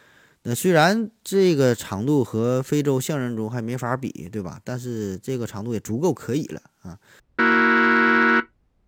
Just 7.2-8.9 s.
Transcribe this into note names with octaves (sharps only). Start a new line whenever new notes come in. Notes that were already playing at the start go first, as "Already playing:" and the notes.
A#3 E4 F#4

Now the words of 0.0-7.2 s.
那虽然这个长度和非洲象人中还没法比，对吧？但是这个长度也足够可以了啊！